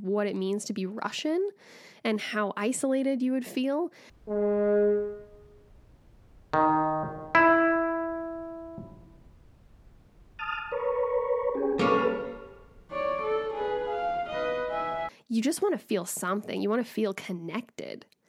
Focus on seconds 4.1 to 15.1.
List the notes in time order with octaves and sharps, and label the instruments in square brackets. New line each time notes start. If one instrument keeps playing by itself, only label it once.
[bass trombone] G#3
[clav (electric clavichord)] D#3
E4
[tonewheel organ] A5 D#6 F6
A#4 B4 C#5
C#4 G4 G#4
[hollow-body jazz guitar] G3 A#3 C#4 [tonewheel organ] A4 B4 F6
[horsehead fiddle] C#5 D5
A4
G#4 B4
F5
B4 D#5
E5 G#5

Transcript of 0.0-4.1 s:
what it means to be Russian and how isolated you would feel,